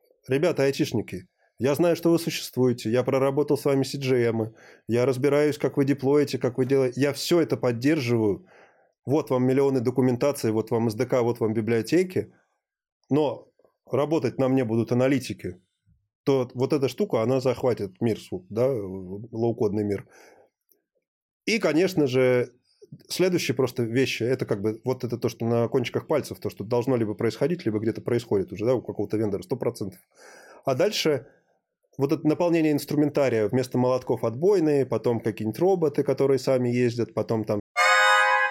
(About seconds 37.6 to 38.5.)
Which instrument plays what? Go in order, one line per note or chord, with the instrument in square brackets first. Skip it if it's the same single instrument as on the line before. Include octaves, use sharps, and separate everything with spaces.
[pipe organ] C5 G#5 B5 [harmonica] D#5 F#5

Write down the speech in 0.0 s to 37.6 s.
ребята, айтишники, я знаю, что вы существуете, я проработал с вами CGM, я разбираюсь, как вы деплоите, как вы делаете, я все это поддерживаю, вот вам миллионы документации, вот вам SDK, вот вам библиотеки– но работать на мне будут аналитики, то вот эта штука, она захватит мир, да, лоукодный мир. И, конечно же, следующие просто вещи, это как бы вот это то, что на кончиках пальцев, то, что должно либо происходить, либо где-то происходит уже, да, у какого-то вендора, 100%. А дальше вот это наполнение инструментария вместо молотков отбойные, потом какие-нибудь роботы, которые сами ездят, потом там